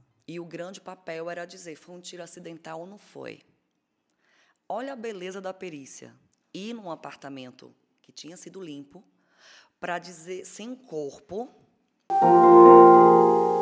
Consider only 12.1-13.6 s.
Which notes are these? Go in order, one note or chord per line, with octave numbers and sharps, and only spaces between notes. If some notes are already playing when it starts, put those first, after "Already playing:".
Already playing: G4
F3 A#3 A#4
C5
C3 A#4
G#4